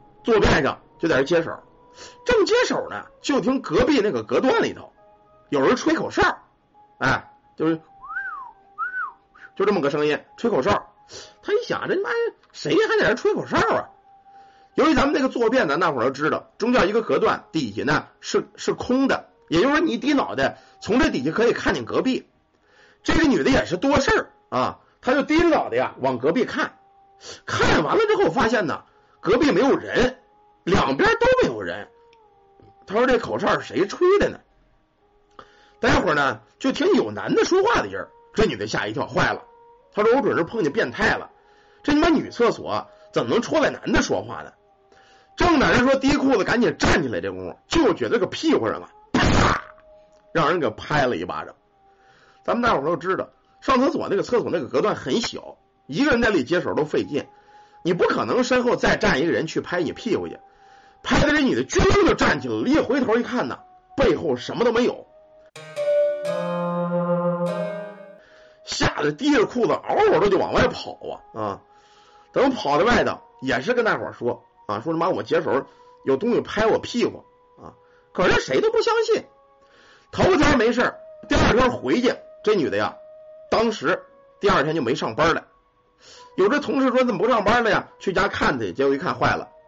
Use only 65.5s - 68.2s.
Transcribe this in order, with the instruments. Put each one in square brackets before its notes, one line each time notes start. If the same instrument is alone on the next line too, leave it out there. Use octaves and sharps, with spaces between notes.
[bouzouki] D#3
D4 F#4 D5
[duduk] F3 [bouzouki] E4 F#4 D#5
[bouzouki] G3 G#3 D#4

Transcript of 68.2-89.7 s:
吓得提着裤子嗷嗷的就往外跑啊啊！等跑到外头，也是跟大伙说啊，说他妈我解手有东西拍我屁股！可是谁都不相信。头天没事，第二天回去，这女的呀，当时第二天就没上班了。有这同事说怎么不上班了呀？去家看去，结果一看坏了。